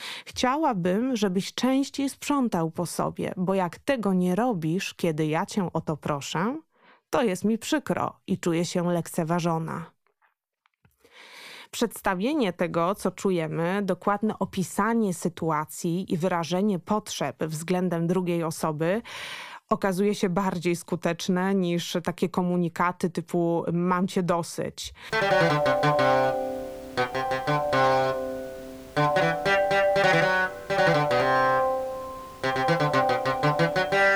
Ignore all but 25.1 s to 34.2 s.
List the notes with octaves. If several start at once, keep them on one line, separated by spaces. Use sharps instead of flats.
A3
G3
F#3
E3
D3
C3
D3
C3
B2
C3
C3
D3
C3
D3
F#3
E3
G3
G3
G3
F#3
E3
F#3
G3
F#3
E3
D3
B2
C3
C3
C3
E3
D3
C3
B2
C3
D3
E3
F#3
G3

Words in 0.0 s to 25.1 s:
Chciałabym, żebyś częściej sprzątał po sobie, bo jak tego nie robisz, kiedy ja cię o to proszę, to jest mi przykro i czuję się lekceważona. Przedstawienie tego, co czujemy, dokładne opisanie sytuacji i wyrażenie potrzeb względem drugiej osoby okazuje się bardziej skuteczne niż takie komunikaty typu mam cię dosyć.